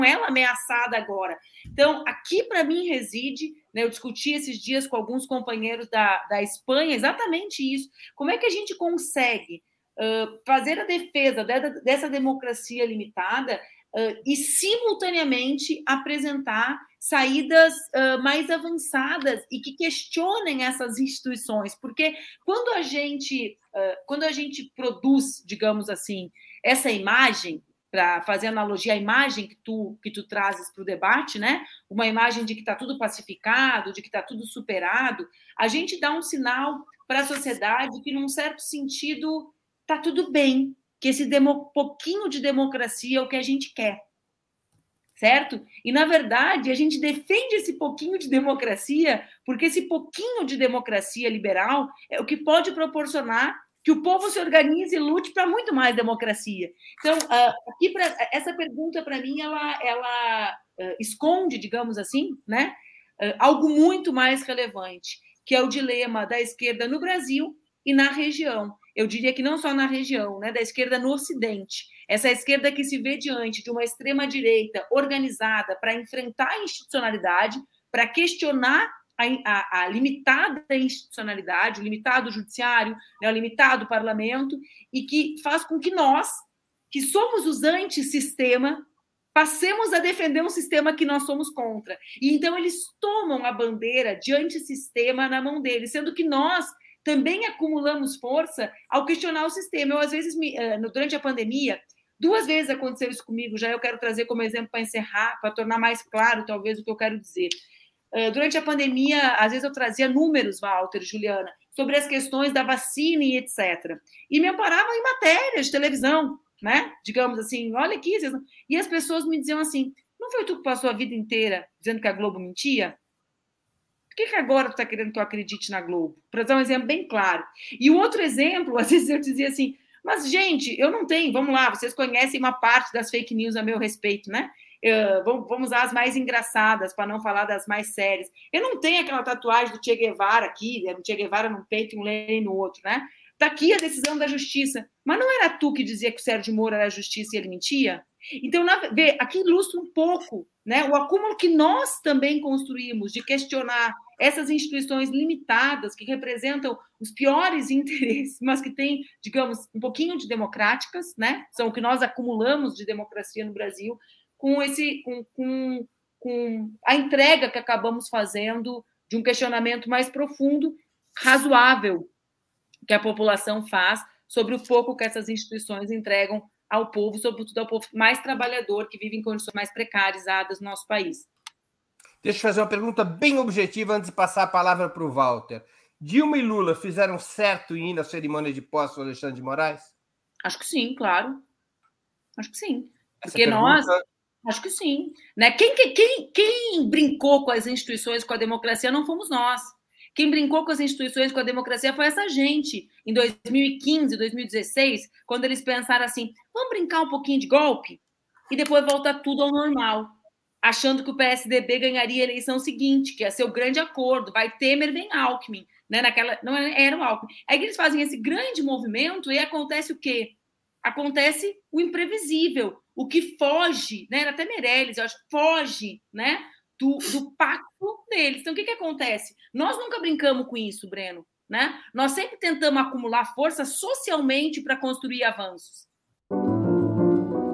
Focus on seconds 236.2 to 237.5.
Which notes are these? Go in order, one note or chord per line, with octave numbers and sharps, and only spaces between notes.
G3 B3 D4 F#4
A2
F3 A#3 D4 F4
A2
F3 A#3 D4 F4
F#3
B3 D#4 F#4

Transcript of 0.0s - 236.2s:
ela ameaçada agora. Então, aqui para mim reside, né, eu discuti esses dias com alguns companheiros da, da Espanha exatamente isso. Como é que a gente consegue uh, fazer a defesa dessa democracia limitada uh, e, simultaneamente, apresentar saídas uh, mais avançadas e que questionem essas instituições, porque quando a gente, uh, quando a gente produz, digamos assim, essa imagem, para fazer analogia à imagem que tu, que tu trazes para o debate, né? Uma imagem de que está tudo pacificado, de que está tudo superado, a gente dá um sinal para a sociedade que, num certo sentido, está tudo bem, que esse demo, pouquinho de democracia é o que a gente quer. Certo? E, na verdade, a gente defende esse pouquinho de democracia, porque esse pouquinho de democracia liberal é o que pode proporcionar que o povo se organize e lute para muito mais democracia. Então, ah, aqui pra, essa pergunta, para mim, ela, ela uh, esconde, digamos assim, né, uh, algo muito mais relevante, que é o dilema da esquerda no Brasil e na região eu diria que não só na região, né, da esquerda no Ocidente. Essa esquerda que se vê diante de uma extrema-direita organizada para enfrentar a institucionalidade, para questionar a, a, a, limitada institucionalidade, o limitado judiciário, né, o limitado parlamento, e que faz com que nós, que somos os antissistema, passemos a defender um sistema que nós somos contra. E então eles tomam a bandeira de antissistema na mão deles, sendo que nós também acumulamos força ao questionar o sistema. Eu, às vezes, me, eh, durante a pandemia, duas vezes aconteceu isso comigo, já eu quero trazer como exemplo para encerrar, para tornar mais claro, talvez, o que eu quero dizer. Eh, durante a pandemia, às vezes eu trazia números, Walter, Juliana, sobre as questões da vacina e etc. E me amparava em matérias de televisão, né? Digamos assim, olha aqui. E as pessoas me diziam assim: não foi tu que passou a vida inteira dizendo que a Globo mentia? Por que, que agora tu está querendo que eu acredite na Globo? Para dar um exemplo bem claro. E o outro exemplo, às vezes eu dizia assim, mas, gente, eu não tenho, vamos lá, vocês conhecem uma parte das fake news a meu respeito, né? Uh, vamos, usar as mais engraçadas, para não falar das mais sérias. Eu não tenho aquela tatuagem do Che Guevara aqui, né? um Che Guevara num peito e um Lenin no outro, né? Está aqui a decisão da justiça. Mas não era tu que dizia que o Sérgio Moro era a justiça e ele mentia? Então, na, vê, aqui ilustra um pouco né, o acúmulo que nós também construímos de questionar essas instituições limitadas que representam os piores interesses, mas que têm, digamos, um pouquinho de democráticas, né? São o que nós acumulamos de democracia no Brasil, com esse, com, com, com a entrega que acabamos fazendo de um questionamento mais profundo, razoável, que a população faz sobre o pouco que essas instituições entregam ao povo, sobretudo ao povo mais trabalhador, que vive em condições mais precarizadas no nosso país. Deixa eu fazer uma pergunta bem objetiva antes de passar a palavra para o Walter. Dilma e Lula fizeram certo em ir na cerimônia de posse do Alexandre de Moraes? Acho que sim, claro. Acho que sim. Porque pergunta... nós. Acho que sim. Né? Quem, quem, quem brincou com as instituições, com a democracia, não fomos nós. Quem brincou com as instituições, com a democracia, foi essa gente. Em 2015, 2016, quando eles pensaram assim: vamos brincar um pouquinho de golpe? E depois volta tudo ao normal. Achando que o PSDB ganharia a eleição seguinte, que ia ser o grande acordo. Vai Temer, vem Alckmin. Né? Naquela, não era o Alckmin. Aí que eles fazem esse grande movimento e acontece o quê? Acontece o imprevisível, o que foge, né? Era até Meirelles, eu acho, foge, né? do, do pacto deles. Então, o que, que acontece? Nós nunca brincamos com isso, Breno. Né? Nós sempre tentamos acumular força socialmente para construir avanços.